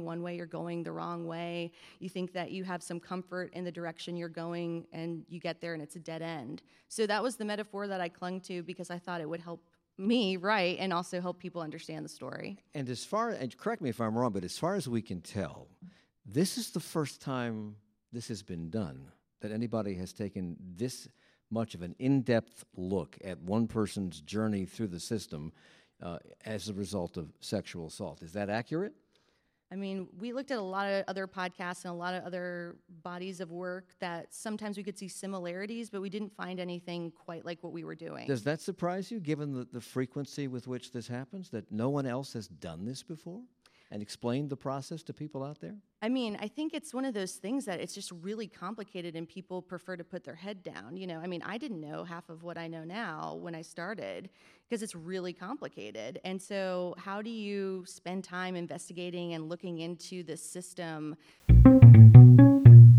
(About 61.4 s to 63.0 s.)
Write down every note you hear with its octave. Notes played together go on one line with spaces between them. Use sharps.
A#1
C4
A#2
A2
B2
C#4
A#2